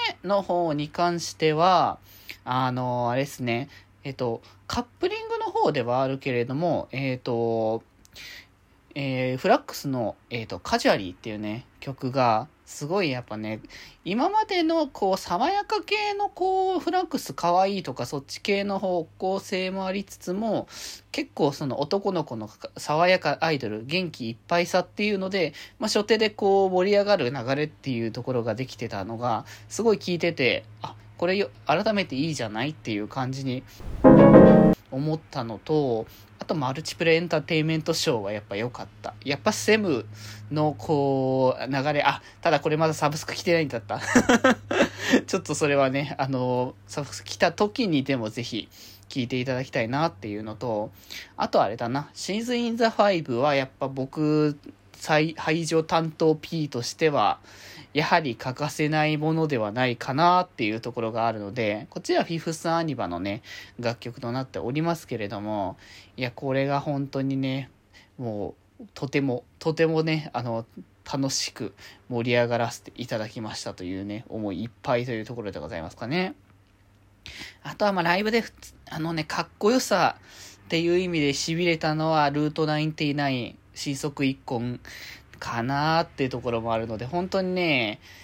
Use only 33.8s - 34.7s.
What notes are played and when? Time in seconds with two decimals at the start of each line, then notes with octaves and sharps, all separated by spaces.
34.04 C#3 E3 G#3 C5 D#5
34.19 C#5
34.33 D#3 F#3 A3 C5 D#5